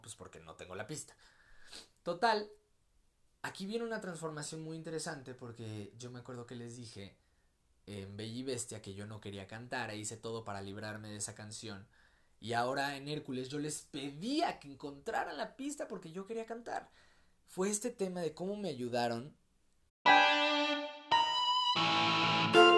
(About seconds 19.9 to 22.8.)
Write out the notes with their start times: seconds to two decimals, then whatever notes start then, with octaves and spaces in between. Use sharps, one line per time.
20.06 D4 G5 G#5 B5
21.12 A#5 B5
21.76 A2 E3
22.55 F4 A4 F5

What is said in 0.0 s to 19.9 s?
pues porque no tengo la pista total Aquí viene una transformación muy interesante porque yo me acuerdo que les dije en Bella y Bestia que yo no quería cantar e hice todo para librarme de esa canción. Y ahora en Hércules yo les pedía que encontraran la pista porque yo quería cantar. Fue este tema de cómo me ayudaron